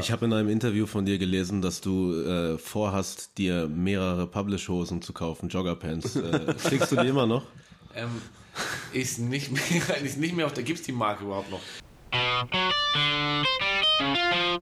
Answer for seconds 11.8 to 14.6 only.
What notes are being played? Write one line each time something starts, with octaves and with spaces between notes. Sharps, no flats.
B2
F#3
D5
D3
C5
G3
D#5
C#3
F4
F3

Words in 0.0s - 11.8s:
Ich habe in einem Interview von dir gelesen, dass du äh, vorhast, dir mehrere Publish-Hosen zu kaufen, Joggerpants. Äh, kriegst du die immer noch? Ähm, ist nicht mehr, ist nicht mehr auf der, gibt's die Marke überhaupt noch.